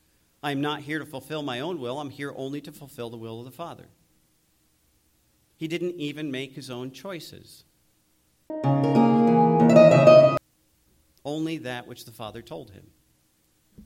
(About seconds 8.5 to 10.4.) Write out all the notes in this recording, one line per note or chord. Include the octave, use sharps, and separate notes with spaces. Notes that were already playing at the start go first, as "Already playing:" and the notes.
Already playing: D#4
C#3
A#4
A#3 G#4
E3
D#2
E5
D#5
C#3 E5
D#5